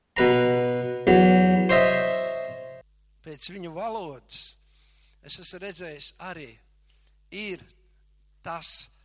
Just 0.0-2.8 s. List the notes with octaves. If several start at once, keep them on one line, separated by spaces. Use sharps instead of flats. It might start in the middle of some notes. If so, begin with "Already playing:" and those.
B2 B4 A#5
E2 F#3
C5 C#5 D#5 E5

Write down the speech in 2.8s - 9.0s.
pēc viņu valodas es esmu redzējis arī ir tas,